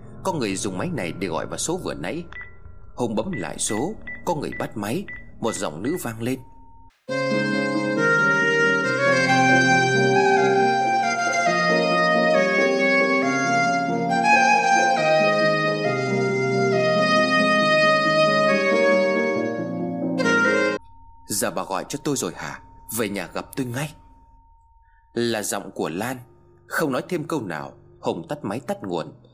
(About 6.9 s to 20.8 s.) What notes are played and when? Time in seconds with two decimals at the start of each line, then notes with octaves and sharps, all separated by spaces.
7.08 C#3 C5
7.30 G#3 D#4
7.52 C#3
7.74 G#3 D#4
7.96 D#3 A#4
8.18 G3 C#4
8.40 D#3
8.62 G3 C#4
8.84 C3 C5
8.98 C#5
9.05 F3 C4
9.13 C5
9.28 C3 G5
9.49 F3 C4
9.71 C3
9.93 G3 A#3 C#4
10.15 C3 G#5
10.26 G5
10.37 G3 A#3 C#4 F5
10.47 G5
10.59 A#3
10.81 F4 C5
11.03 A#3 F5
11.18 F5
11.25 F4 C5
11.32 F5
11.46 F3 D#5
11.68 A#3 C#4 F4 A#4
11.90 F3
12.12 A#3 C#4 F4 A#4
12.34 G3 C#5
12.56 C4 G4 A#4
12.78 G3
13.00 C4 G4 A#4
13.22 C#3 F5
13.44 F3 A#3
13.65 C#3
13.88 F3 A#3
14.10 A#3 G5
14.23 G#5
14.31 F4 C5 G5
14.48 G#5
14.53 A#3
14.62 G5
14.75 F4 C5
14.97 D#3 D#5
15.19 G#3 D#4 G#4 C5
15.41 D#3
15.63 G#3 D#4 G#4 C5
15.84 C3 F5
16.07 G3 A#3
16.28 C3
16.51 G3 A#3
16.73 F3 D#5
16.94 G#3 C4
17.16 F3
17.39 G#3 C4
17.60 D#3
17.82 G#3 C#4
18.04 D#3
18.26 G#3 C#4
18.48 G3 C#5
18.70 A#3 D#4 A#4
18.91 G3
19.14 A#3 D#4 A#4
19.35 A#2
19.58 F3 C4 D#4
19.79 A#2
20.02 F3 C4 D#4
20.18 C5
20.23 G#3 A#4
20.45 D#4 G#4 C5 C#5